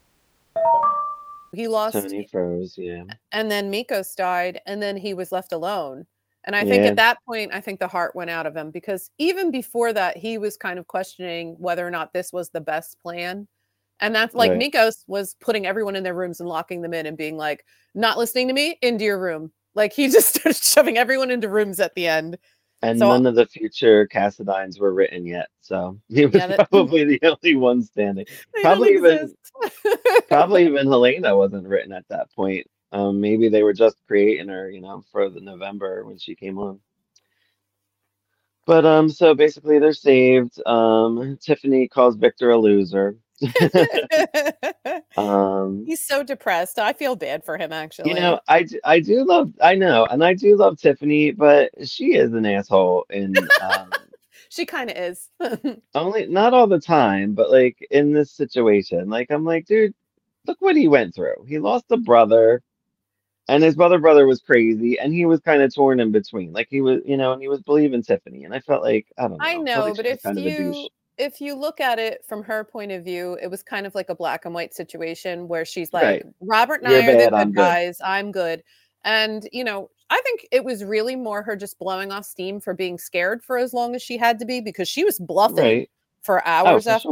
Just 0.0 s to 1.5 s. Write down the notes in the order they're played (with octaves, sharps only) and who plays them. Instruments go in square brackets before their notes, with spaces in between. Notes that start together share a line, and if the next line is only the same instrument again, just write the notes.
[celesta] E5
A#5
D5
D6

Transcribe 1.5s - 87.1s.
he lost Tony froze, yeah. and then Mikkos died, and then he was left alone. And I think Yeah. at that point, I think the heart went out of him because even before that, he was kind of questioning whether or not this was the best plan. And that's like Right. Mikkos was putting everyone in their rooms and locking them in and being like, not listening to me, into your room. Like he just started shoving everyone into rooms at the end. And So- none of the future Cassadines were written yet, so he was Yeah, that- probably the only one standing. Probably even-. Probably even Helena wasn't written at that point. Um, maybe they were just creating her, you know, for the November when she came on. But um, so basically they're saved. Um, Tiffany calls Victor a loser. Um, He's so depressed. I feel bad for him actually. you know, I, I do love I know, and I do love Tiffany, but she is an asshole And um, she kind of is. only not all the time, but like in this situation, like I'm like, dude, look what he went through. He lost a brother, and his brother brother was crazy, and he was kind of torn in between. Like he was, you know, and he was believing Tiffany, and I felt like I don't know. I know, like but if kind of a douche. you if you look at it from her point of view, it was kind of like a black and white situation where she's like, Right. Robert and You're I are the good I'm good." guys. I'm good. And you know, I think it was really more her just blowing off steam for being scared for as long as she had to be because she was bluffing right? for oh, hours for after